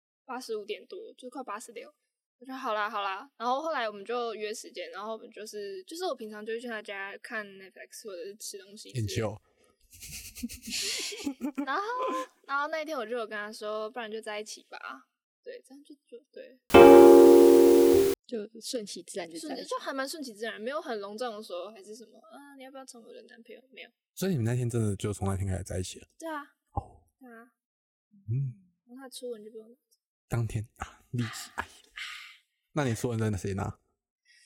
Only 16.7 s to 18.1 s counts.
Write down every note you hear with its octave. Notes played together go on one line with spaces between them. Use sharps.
C#4 F4 G4 A#4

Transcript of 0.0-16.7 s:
八十五点多，就快八十六。我说好啦好啦，然后后来我们就约时间，然后我们就是就是我平常就会去他家看 Netflix 或者是吃东西之类的，研究。然后然后那一天我就有跟他说，不然就在一起吧，对，这样就就对。